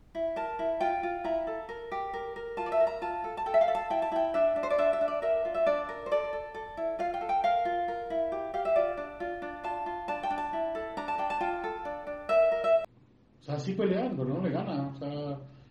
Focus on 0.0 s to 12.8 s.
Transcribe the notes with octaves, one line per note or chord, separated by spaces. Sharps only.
E4
A#4 A5
E4
F4 G5
F4
E4 A#5
A4
A#4
G4
A#4
A#4
F4 A5
D5
E5
A#4
A#5
F4 A5
A4
A5
A4 G5
E5
F5
A4
A5
E4 G5
A5
E4 G5
D4 E5
D4
C5
D5
D4 E5
E5
D4
D5
A#4 E5
F4
E5
D4 D5
A#4
C5
A4 D5
A4
A4
E4
F4 F5
G5
A4
G5
A#4 F5
F4
A#4
E4
G4
G4 F5
E5
F4 D5
D4
F4
D4
F4 A5
F4
D4 A5
G5
D4
A5
E4
A4
D4 A#5
A5
D4 G5
A5
F4 G5
A4
D4
D4
A#4 E5
A#4
E5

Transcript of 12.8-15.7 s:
O sea, sí pelean, pero no le gana. O sea,